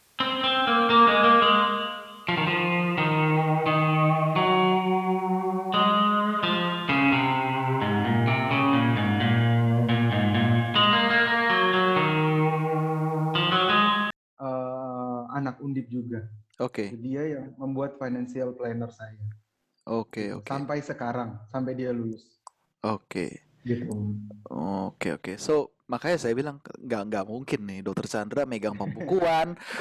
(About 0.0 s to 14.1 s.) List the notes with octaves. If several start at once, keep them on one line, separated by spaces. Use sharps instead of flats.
C4
C4
A#3
A#3
G#3
A#3
G#3
F3
D#3
F3
D#3
D#3
F#3
G#3
F3
C#3
C3
G#2
A#2
C3
C#3
A#2
G#2
A#2
A#2
G#2
A#2
G#3
A#3
A#3
A#3
F#3
F#3
D#3
F3
F#3
G#3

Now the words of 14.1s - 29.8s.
uh, anak undip juga. Oke. Okay. Dia yang membuat financial planner saya. Oke, okay, oke. Okay. Sampai sekarang, sampai dia lulus. Oke. Okay. Gitu. Oke, okay, oke. Okay. So, makanya saya bilang nggak nggak mungkin nih dokter Chandra megang pembukuan